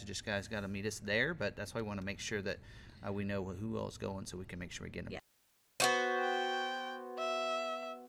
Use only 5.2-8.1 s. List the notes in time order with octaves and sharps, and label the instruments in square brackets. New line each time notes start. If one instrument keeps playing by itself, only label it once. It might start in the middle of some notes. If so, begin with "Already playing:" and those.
[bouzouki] B3 F#4 C5
[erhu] G5
E5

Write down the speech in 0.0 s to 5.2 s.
You just guys got to meet us there. But that's why we want to make sure that uh, we know who else going so we can make sure we get them Yes.